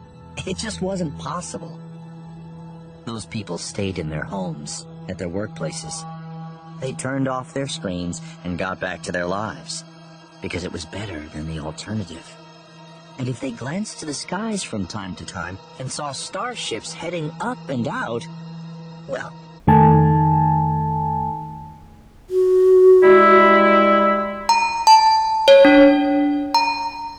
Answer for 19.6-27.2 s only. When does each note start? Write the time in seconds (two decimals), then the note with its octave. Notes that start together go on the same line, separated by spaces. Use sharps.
19.67 F2 D#3 A3 G#5 A5
22.30 F#4
23.03 G3 G#3 E4
24.49 A#5
24.87 A5
25.48 C#5
25.65 D4
26.54 A#5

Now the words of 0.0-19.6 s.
It just wasn't possible. Those people stayed in their homes, at their workplaces. They turned off their screens and got back to their lives, because it was better than the alternative. And if they glanced to the skies from time to time and saw starships heading up and out, well,